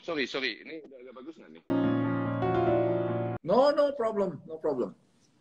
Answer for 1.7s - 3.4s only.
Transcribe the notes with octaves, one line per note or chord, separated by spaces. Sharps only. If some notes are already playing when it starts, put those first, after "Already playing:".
Already playing: A#2 F3 C#4 D#4
A#2
F3
A#2
F3 F#4
F4
A#2 D4 E4
F3
A#2